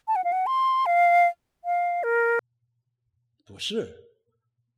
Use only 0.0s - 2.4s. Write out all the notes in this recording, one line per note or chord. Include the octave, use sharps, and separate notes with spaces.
A5
F#5
F5
F#5
C6
F5
F5
A#4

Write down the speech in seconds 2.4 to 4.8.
不是。